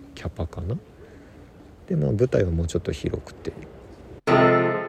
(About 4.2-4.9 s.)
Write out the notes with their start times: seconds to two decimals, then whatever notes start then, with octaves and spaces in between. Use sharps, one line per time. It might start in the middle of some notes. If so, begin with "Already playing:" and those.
4.27 C3 F3 G#3 A4